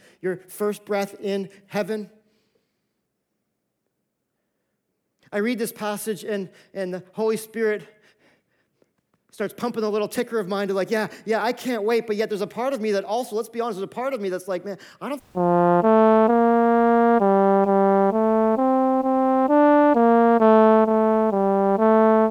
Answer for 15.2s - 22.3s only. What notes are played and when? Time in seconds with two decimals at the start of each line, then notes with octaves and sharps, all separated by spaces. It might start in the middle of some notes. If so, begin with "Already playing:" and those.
15.37 F3
15.83 A3
16.28 A#3
17.21 G3
17.66 G3
18.12 A3
18.57 C4
19.03 C4
19.49 D4
19.95 A#3
20.40 A3
20.86 A3
21.32 G3
21.78 A3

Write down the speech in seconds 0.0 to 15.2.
your first breath in heaven? I read this passage, and, and the Holy Spirit starts pumping the little ticker of mine to like, yeah, yeah, I can't wait. But yet there's a part of me that also, let's be honest, there's a part of me that's like, man, I don't